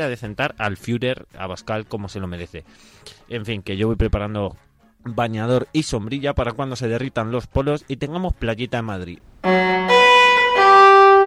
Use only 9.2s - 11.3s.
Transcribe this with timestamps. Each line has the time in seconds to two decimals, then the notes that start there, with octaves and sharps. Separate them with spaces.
9.45 F#3
9.89 B4
10.55 G4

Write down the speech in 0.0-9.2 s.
adecentar al Führer Abascal como se lo merece. En fin, que yo voy preparando bañador y sombrilla para cuando se derritan los polos y tengamos playita en Madrid.